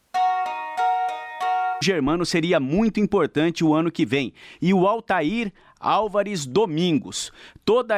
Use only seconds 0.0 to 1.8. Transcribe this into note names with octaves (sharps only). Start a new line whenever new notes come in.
F#4 A#4
D#4
F#4 A#4
D#4
F#4 A#4